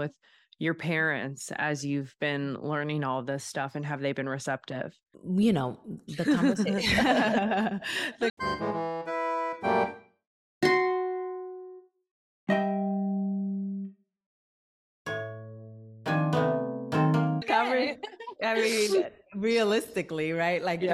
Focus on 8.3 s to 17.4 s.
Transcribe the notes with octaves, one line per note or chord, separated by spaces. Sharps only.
D2 G2 C6 G6
A2 E3 G#3
E3
E4 B4
F#2 A#2 G3 A3 A#3 G5
F#4 C6
G3 D#5 E5 G5
A2 C#5
D#3 F3 C4 D4 G#5
C3 A3 B3
D#3 F#3 C4 A4
A#3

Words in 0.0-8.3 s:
with your parents as you've been learning all this stuff and have they been receptive? You know, the conversation the